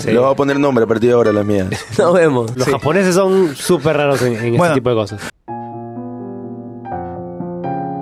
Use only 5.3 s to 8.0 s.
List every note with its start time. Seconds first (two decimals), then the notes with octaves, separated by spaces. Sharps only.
5.48 A#2 G#5
5.72 A#2
5.96 B3
6.20 G3
6.44 A#2
6.68 A#2
6.85 G5
6.91 F2 F#5
7.16 F2
7.40 F3
7.64 C#3 G5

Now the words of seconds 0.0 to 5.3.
Le voy a poner nombre a partir de ahora las mías. Nos vemos. Los japoneses son súper raros en, en este tipo de cosas.